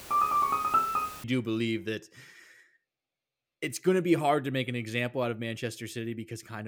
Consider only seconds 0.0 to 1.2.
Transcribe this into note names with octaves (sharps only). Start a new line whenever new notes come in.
D6
D#6
D6
C#6
D#6
D#6
E6
D#6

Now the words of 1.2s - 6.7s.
do believe that it's going to be hard to make an example out of Manchester City because kind